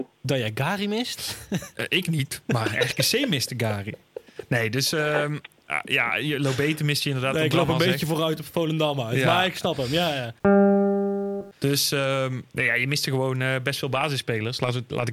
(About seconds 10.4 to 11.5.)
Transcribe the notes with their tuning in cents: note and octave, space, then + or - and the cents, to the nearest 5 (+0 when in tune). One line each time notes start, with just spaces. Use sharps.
G3 +25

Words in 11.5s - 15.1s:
Dus ehm, nee, ja, je miste gewoon eh, best veel basisspelers, laat, het- laat ik